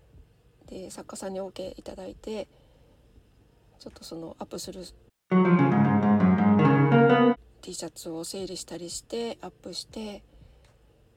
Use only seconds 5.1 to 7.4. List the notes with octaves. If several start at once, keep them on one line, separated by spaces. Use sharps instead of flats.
F#3
F3
C#3
G#2
G#2
G#2
F#2
G#2
D#3
C#3
A#3
B3